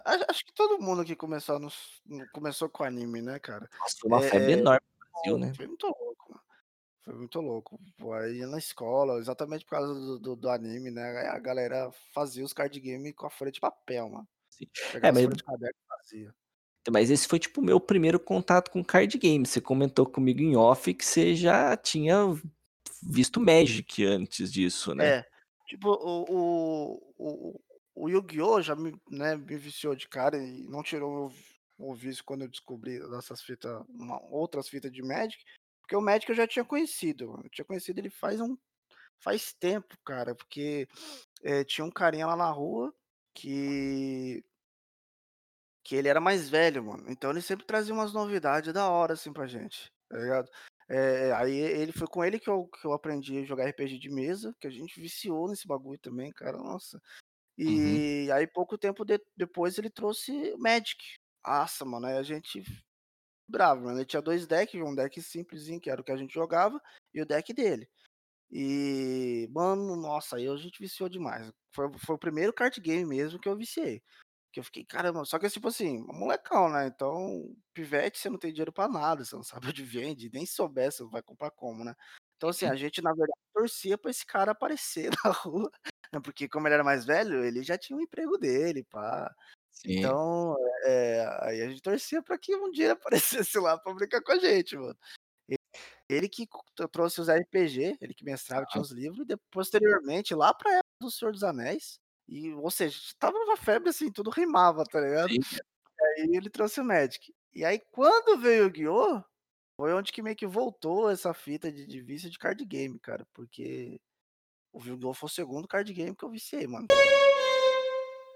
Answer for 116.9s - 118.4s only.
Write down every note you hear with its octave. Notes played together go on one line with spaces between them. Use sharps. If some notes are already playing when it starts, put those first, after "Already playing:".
Already playing: C#5
C5